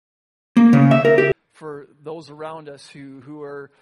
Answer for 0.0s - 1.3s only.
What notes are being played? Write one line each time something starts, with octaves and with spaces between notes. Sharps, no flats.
A#3
C#3
E5
A#4
G4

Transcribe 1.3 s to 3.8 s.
for those around us who, who, are,